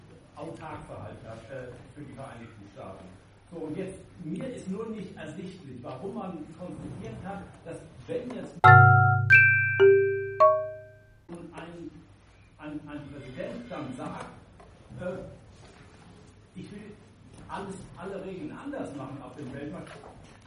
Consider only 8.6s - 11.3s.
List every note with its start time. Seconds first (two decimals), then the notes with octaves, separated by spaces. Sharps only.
8.64 G#2 C3 F#5 E6 F6 A6
9.30 G6 D7 E7
9.80 G4
10.40 D#5 C#6